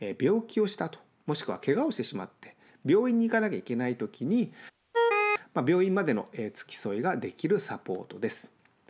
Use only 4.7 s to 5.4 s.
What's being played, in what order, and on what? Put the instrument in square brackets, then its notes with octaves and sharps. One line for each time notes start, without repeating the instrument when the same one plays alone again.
[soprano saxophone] A#4
G#4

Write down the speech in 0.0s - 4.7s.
病気をしたともしくは怪我をしてしまって病院に行かなきゃいけない時に、